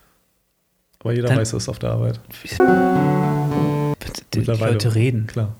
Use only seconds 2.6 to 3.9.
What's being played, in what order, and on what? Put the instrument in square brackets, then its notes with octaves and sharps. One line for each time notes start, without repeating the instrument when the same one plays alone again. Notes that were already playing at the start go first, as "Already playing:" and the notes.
Already playing: [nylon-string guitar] C4 [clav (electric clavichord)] F#4
[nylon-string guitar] F#3
D3
A3
D3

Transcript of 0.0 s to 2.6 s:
aber jeder dann, weiß es auf der Arbeit.